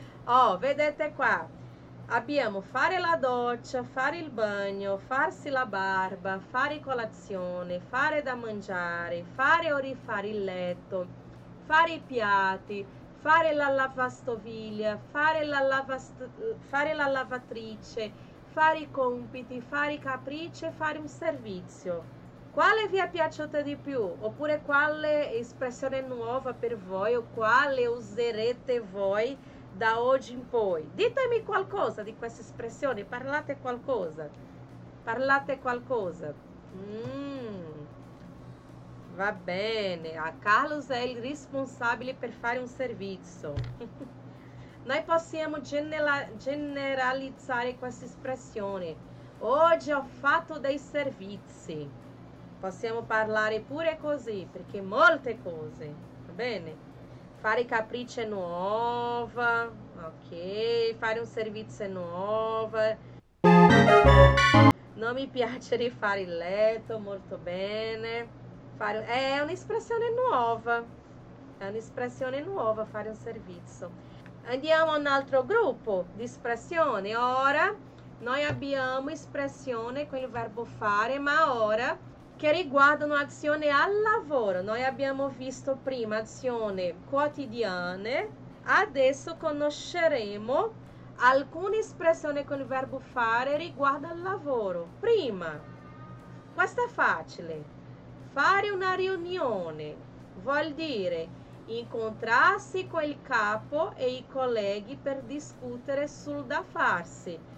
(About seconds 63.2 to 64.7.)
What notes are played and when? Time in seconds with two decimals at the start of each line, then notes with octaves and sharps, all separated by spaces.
63.44 F3 G#4 A5
63.69 G2 C#3 A#3 G6 A#6 B6
63.87 G#4 D#5 F5
64.04 C2 C3 C#5 B5 A6
64.37 C#6 F#6 A6 B6 D7
64.54 A2 C#4 D#4 C6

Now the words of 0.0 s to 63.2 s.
Oh, vedete qua, abbiamo fare la doccia, fare il bagno, farsi la barba, fare colazione, fare da mangiare, fare o rifare il letto, fare i piatti, fare la lavastoviglie, fare la, lavast- fare la lavatrice, fare i compiti, fare i capricci fare un servizio. Quale vi è piaciuta di più? Oppure quale espressione nuova per voi o quale userete voi? da oggi in poi. Ditemi qualcosa di questa espressione, parlate qualcosa. Parlate qualcosa. Mm, va bene, a Carlos è il responsabile per fare un servizio. Noi possiamo generalizzare questa espressione. Oggi ho fatto dei servizi. Possiamo parlare pure così, perché molte cose, va bene? fare capricci è nuova, ok, fare un servizio è nuova,